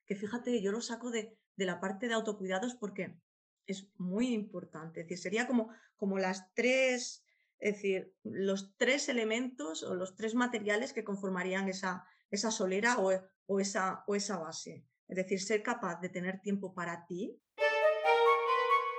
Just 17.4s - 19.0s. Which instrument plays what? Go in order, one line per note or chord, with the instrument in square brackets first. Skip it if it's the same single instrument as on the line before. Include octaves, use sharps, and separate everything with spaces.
[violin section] A4 [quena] D5
[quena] D#5
[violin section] A#4 [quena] G5
[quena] C#6
[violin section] B4 [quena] C6
[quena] C#6